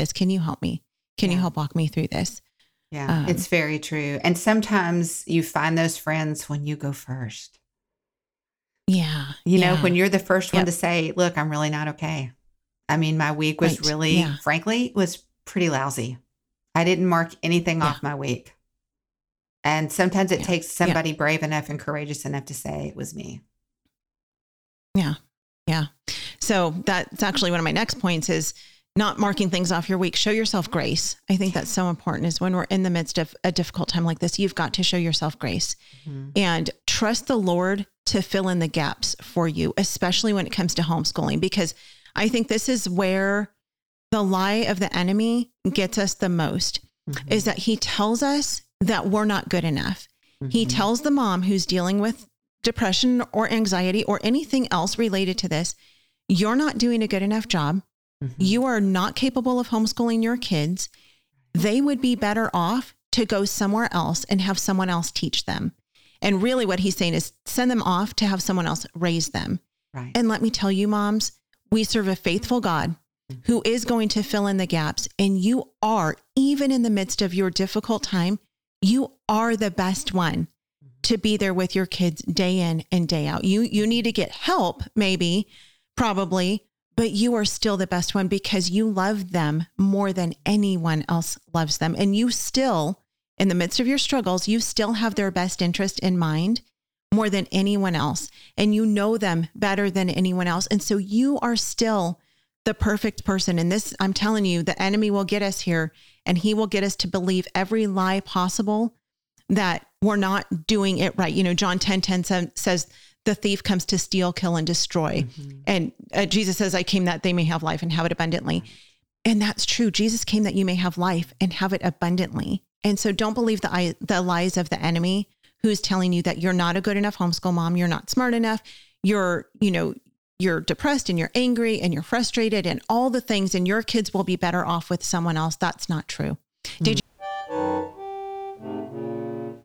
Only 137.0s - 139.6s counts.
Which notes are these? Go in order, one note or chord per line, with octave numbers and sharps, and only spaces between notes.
D5 G5
F#2 D#3 D#4 B4 C#5 A5
G4
G#2 C3 A3
A#2 C#3